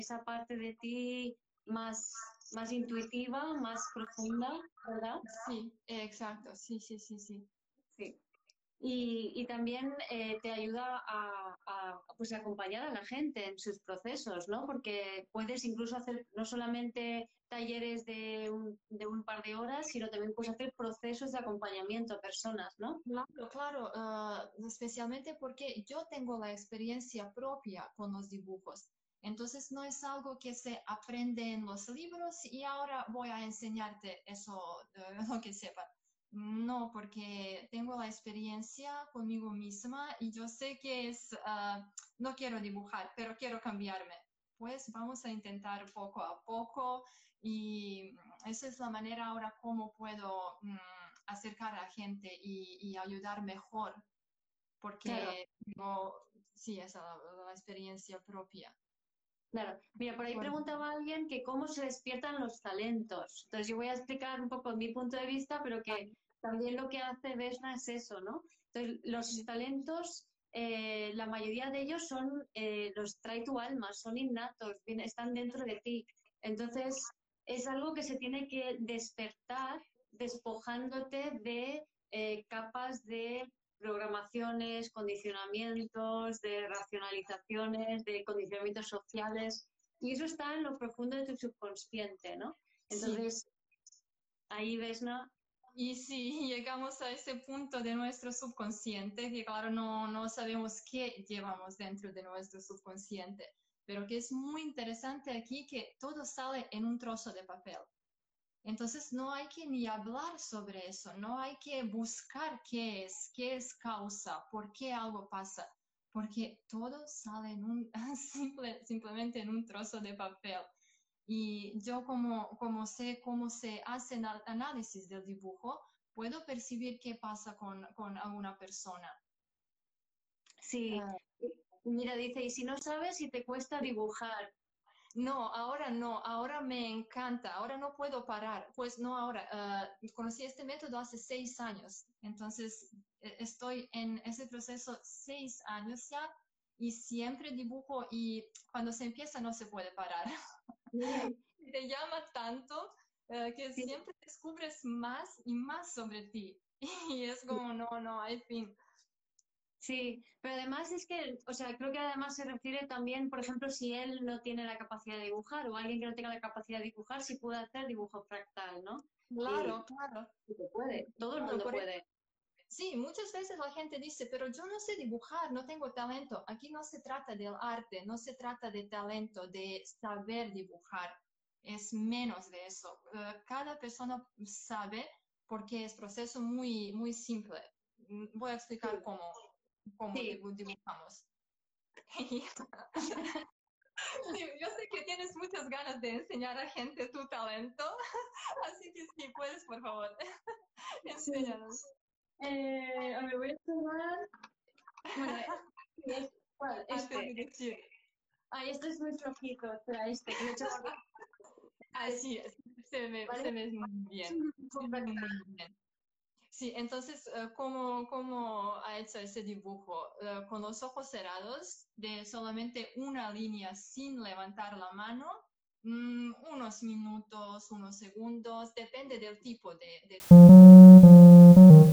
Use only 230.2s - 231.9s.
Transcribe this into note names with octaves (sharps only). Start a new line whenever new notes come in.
F3
F#3
F3
F#3
D#3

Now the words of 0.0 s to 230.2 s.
esa parte de ti más, más intuitiva, más profunda, ¿verdad? Sí, exacto, sí, sí, sí, sí. Sí. Y, también eh, te ayuda a, pues, acompañar a la gente en sus procesos, ¿no? Porque puedes incluso hacer no solamente talleres de un, de un par de horas, sino también puedes hacer procesos de acompañamiento a personas, ¿no? Claro, claro, ah, especialmente porque yo tengo la experiencia propia con los dibujos. Entonces no es algo que se aprende en los libros y ahora voy a enseñarte eso, lo que sepa no, porque tengo la experiencia conmigo misma y yo sé que es, ah, no quiero dibujar, pero quiero cambiarme. Pues vamos a intentar poco a poco y esa es la manera ahora como puedo mm, acercar a la gente y, ayudar mejor, porque tengo, sí, esa la, la experiencia propia. Claro, mira, por ahí preguntaba alguien que cómo se despiertan los talentos. Entonces yo voy a explicar un poco mi punto de vista, pero que también lo que hace Vesna es eso, ¿no? Entonces, los talentos, eh, la mayoría de ellos son, eh, los trae tu alma, son innatos, están dentro de ti. Entonces, es algo que se tiene que despertar despojándote de eh, capas de programaciones, condicionamientos, de racionalizaciones, de condicionamientos sociales. Y eso está en lo profundo de tu subconsciente, ¿no? Entonces, ahí Vesna y si llegamos a ese punto de nuestro subconsciente, que claro, no, no sabemos qué llevamos dentro de nuestro subconsciente, pero que es muy interesante aquí que todo sale en un trozo de papel. Entonces no hay que ni hablar sobre eso, no hay que buscar qué es, qué es causa, por qué algo pasa, porque todo sale en un, simplemente en un trozo de papel. Y yo como, como sé cómo se hace el análisis del dibujo, puedo percibir qué pasa con, con alguna persona. Sí, ah. mira, dice, y si no sabes si te cuesta dibujar, no, ahora no, ahora me encanta, ahora no puedo parar. Pues no, ahora, ah, conocí este método hace seis años, entonces e, estoy en ese proceso seis años ya y siempre dibujo y cuando se empieza no se puede parar. Te llama tanto ah, que siempre descubres más y más sobre ti y es como, no, no hay fin. Sí, pero además es que, o sea, creo que además se refiere también, por ejemplo, si él no tiene la capacidad de dibujar o alguien que no tenga la capacidad de dibujar, si puede hacer dibujo fractal, ¿no? Claro, claro. Se puede, todo el mundo puede. Sí, muchas veces la gente dice, pero yo no sé dibujar, no tengo talento. Aquí no se trata del arte, no se trata de talento, de saber dibujar. Es menos de eso. Eh, cada persona sabe porque es proceso muy, muy simple. Mm, voy a explicar cómo cómo dibujamos. yo sé que tienes muchas ganas de enseñar a gente tu talento, así que sí, puedes, por favor, enséñanos. Eh, a ver, voy a tomar... Bueno, este. Ay, esto es muy flojito, espera, este, que hecho Así es, se me, se me muy bien. Muy bien. Sí, entonces, eh, ¿cómo, ¿cómo, ha hecho ese dibujo? Eh, con los ojos cerrados, de solamente una línea sin levantar la mano, mm, unos minutos, unos segundos, depende del tipo de, de